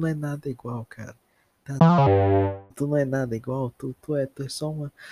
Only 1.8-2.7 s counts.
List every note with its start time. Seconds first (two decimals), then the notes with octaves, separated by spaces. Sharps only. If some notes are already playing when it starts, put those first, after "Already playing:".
1.81 E3
1.89 F3
1.98 C#3
2.07 G2